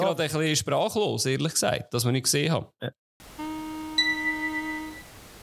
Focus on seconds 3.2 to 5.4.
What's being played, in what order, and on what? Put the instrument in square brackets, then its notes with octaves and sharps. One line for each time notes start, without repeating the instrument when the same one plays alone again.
[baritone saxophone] D#4
[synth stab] B6